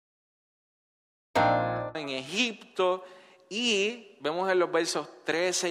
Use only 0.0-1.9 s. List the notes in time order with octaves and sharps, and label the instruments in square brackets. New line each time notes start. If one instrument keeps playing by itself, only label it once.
[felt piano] A#1 A#2 F5 [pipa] D#3 C4 D4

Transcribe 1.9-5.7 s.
en Egipto. Y vemos en los versos 13